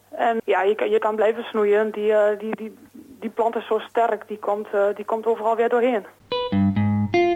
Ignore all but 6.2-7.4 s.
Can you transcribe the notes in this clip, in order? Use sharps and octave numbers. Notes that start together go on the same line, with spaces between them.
B4
G2
G#2
F4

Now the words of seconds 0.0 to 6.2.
En ja, je kan, je kan blijven snoeien. Die, eh, die, die, die plant is zo sterk, die komt, eh, die komt overal weer doorheen.